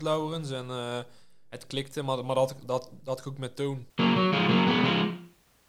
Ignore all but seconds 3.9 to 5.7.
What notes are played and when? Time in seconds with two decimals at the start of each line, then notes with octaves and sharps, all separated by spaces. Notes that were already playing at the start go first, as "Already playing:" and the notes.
3.99 F#3 A#3
4.16 F#3
4.33 F3 G#3
4.49 F#3 A#3
4.67 G#3 B3
4.83 F3 G#3